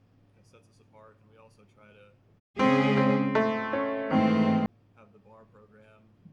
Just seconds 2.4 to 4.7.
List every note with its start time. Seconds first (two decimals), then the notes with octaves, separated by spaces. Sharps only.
2.59 C#3 G#3 C4 C#4 G#4
2.97 C4
3.35 A3
3.73 C#4
4.11 G#2 D#3 E3 A3 C4